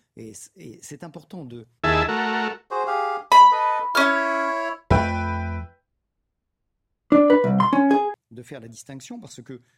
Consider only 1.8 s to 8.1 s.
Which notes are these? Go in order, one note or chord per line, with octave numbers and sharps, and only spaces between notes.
D#2 E4 G#4 E5 A5
A3 F#4 A#4
F#4 G#4 C5
G4 G#4 F5
G#3 B5
A4 B4 D#5
C#4 E4 C#5 F6
F2 A3 B4 E5 G5
D4
B4
C2
C6
C#4
G#4